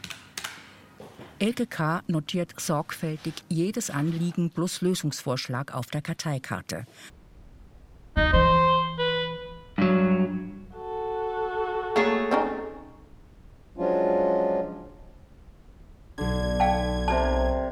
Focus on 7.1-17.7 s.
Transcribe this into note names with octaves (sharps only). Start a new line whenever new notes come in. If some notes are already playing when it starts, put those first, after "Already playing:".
F#1 D#2 D#4
E3 C5
B4
G2 F#3
F#4 A4
A3 A#3 G#4 C#5
C4 C#4 D#4
F3 F#3 G#3 C#4 D4 F4
B1 D3 G#6
F5 G5 A5
C3 A#4 A5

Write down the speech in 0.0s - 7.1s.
LGK notiert sorgfältig jedes Anliegen plus Lösungsvorschlag auf der Karteikarte,